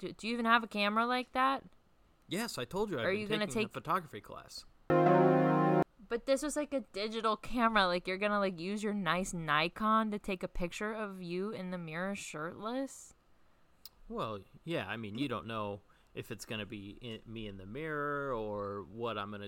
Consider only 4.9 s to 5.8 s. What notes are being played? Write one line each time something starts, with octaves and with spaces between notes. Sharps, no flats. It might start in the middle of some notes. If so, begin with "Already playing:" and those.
Already playing: D#3 C4 F4
F#3